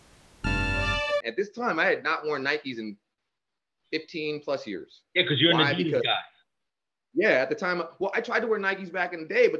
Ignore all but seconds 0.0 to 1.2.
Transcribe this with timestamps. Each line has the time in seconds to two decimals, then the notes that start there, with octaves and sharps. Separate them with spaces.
0.44 F1 G2 A5 F6
0.77 D5